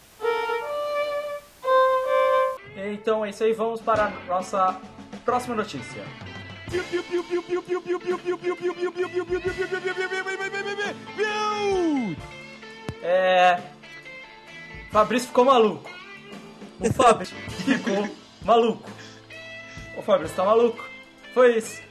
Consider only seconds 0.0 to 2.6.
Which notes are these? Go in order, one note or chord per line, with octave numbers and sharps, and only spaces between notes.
A4 A#4
D5
C5
C5 D5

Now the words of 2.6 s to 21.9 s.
Então é isso aí, vamos para a nossa próxima notícia. Piu, É. Fabrício ficou maluco. O Fabrício ficou maluco. O Fabrício tá maluco. Foi isso.